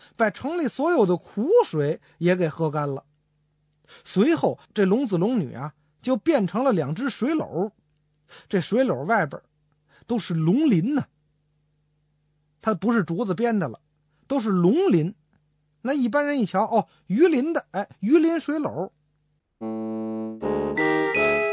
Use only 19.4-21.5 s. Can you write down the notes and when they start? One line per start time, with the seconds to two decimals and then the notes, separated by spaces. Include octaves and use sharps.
19.61 A2
20.42 D2 G#3
20.77 D#3 G4 A#4 B6
21.15 D2 G#4 E5 D#7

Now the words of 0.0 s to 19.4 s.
把城里所有的苦水也给喝干了。随后，这龙子龙女啊，就变成了两只水篓，这水篓外边都是龙鳞呢。它不是竹子编的了，都是龙鳞。那一般人一瞧，哦，鱼鳞的，哎，鱼鳞水篓，